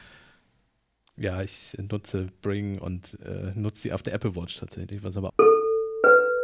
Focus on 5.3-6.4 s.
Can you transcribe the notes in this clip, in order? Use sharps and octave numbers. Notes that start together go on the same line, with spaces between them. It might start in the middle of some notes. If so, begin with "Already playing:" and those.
A4
B4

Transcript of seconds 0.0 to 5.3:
Ja, ich nutze Bring und äh, nutze die auf der Apple Watch tatsächlich, was aber